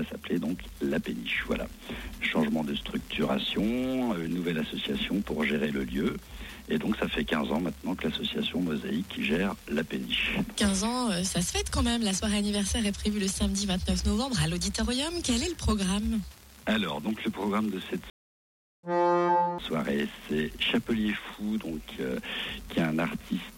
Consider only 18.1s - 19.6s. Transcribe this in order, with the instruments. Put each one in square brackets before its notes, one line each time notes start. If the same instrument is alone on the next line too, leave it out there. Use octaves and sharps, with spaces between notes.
[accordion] F3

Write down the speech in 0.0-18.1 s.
s'appeler donc La Péniche. Voilà. Changement de structuration, euh, une nouvelle association pour gérer le lieu. Et donc ça fait 15 ans maintenant que l'association Mosaïque gère La Péniche. 15 ans, euh, ça se fête quand même. La soirée anniversaire est prévue le samedi 29 novembre à l'auditorium. Quel est le programme? Alors, donc le programme de cette